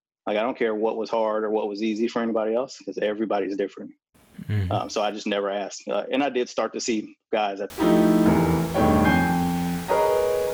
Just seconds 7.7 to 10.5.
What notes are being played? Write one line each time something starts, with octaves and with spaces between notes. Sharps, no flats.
F3 A3 D#4 E4 G4
F1 E2 E3 G4 A#4
E1 G2 D#3 A3 C#5 G5
F2 G#5 G6 C7
G#4 A#4 B4 C#5 D#5 A#5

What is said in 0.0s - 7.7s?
Like I don't care what was hard or what was easy for anybody else because everybody's different. Mm-hmm. Um, so I just never asked, uh, and I did start to see guys at